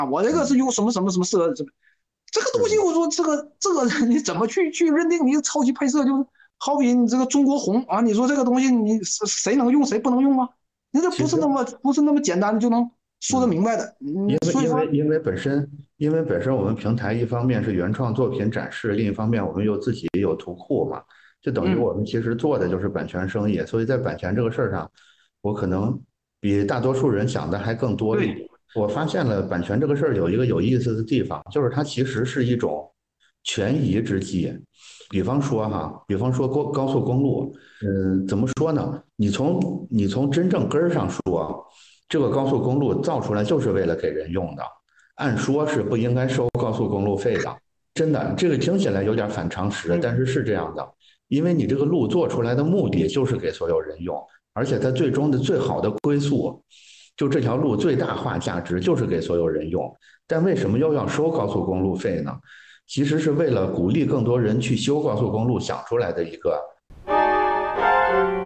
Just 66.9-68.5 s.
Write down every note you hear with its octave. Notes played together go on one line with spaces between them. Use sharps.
D#4 F#4 G#4 D5 G#5 A5
G#4 A#4 C5 F5 F#5 A5
F#3 G4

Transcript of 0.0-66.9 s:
我这个是用什么什么什么色什么这个东西？我说这个这个你怎么去去认定你抄袭配色？就是好比你这个中国红啊，你说这个东西你谁能用谁不能用啊？你这不是那么不是那么简单就能说得明白的。因为因为因为本身因为本身我们平台一方面是原创作品展示，另一方面我们又自己有图库嘛。就等于我们其实做的就是版权生意，所以在版权这个事儿上，我可能比大多数人想的还更多一点。我发现了版权这个事儿有一个有意思的地方，就是它其实是一种权宜之计。比方说哈，比方说高高速公路，嗯，怎么说呢？你从你从真正根儿上说，这个高速公路造出来就是为了给人用的，按说是不应该收高速公路费的。真的，这个听起来有点反常识，但是是这样的。因为你这个路做出来的目的就是给所有人用，而且它最终的最好的归宿，就这条路最大化价值就是给所有人用。但为什么又要收高速公路费呢？其实是为了鼓励更多人去修高速公路想出来的一个